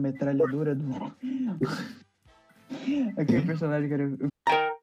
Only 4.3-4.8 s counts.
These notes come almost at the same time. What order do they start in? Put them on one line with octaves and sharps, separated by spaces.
A#5 G5 A#4